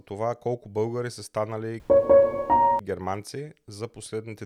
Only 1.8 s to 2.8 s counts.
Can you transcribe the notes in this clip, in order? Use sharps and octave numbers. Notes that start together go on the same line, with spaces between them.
C#5
C#5
A#5